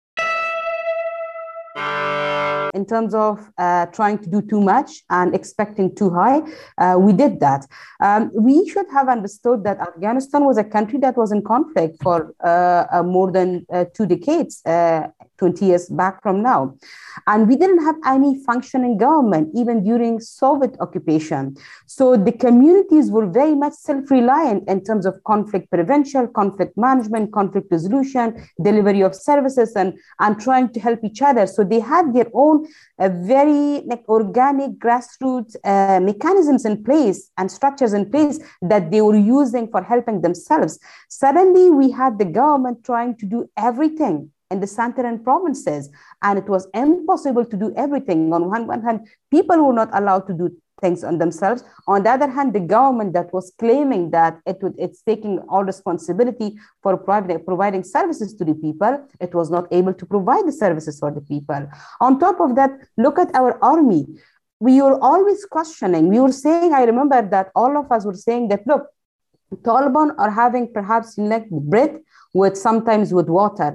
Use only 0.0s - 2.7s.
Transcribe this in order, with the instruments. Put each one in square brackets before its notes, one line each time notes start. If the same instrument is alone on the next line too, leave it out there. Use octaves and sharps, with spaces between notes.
[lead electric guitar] E5
[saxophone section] D3 G3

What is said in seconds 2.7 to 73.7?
in terms of uh, trying to do too much and expecting too high, uh, we did that. Um, we should have understood that Afghanistan was a country that was in conflict for uh, more than two decades, 20 years back from now. And we didn't have any functioning government, even during Soviet occupation. So the communities were very much self reliant in terms of conflict prevention, conflict management, conflict resolution delivery of services and, and trying to help each other. So they had their own uh, very like organic grassroots uh, mechanisms in place and structures in place that they were using for helping themselves. Suddenly we had the government trying to do everything in the center and provinces. And it was impossible to do everything. On one hand, people were not allowed to do things on themselves. On the other hand, the government that was claiming that it would, it's taking all responsibility for providing, services to the people, it was not able to provide the services for the people. On top of that, look at our army. We were always questioning. We were saying, I remember that all of us were saying that, look, Taliban are having perhaps like bread with sometimes with water.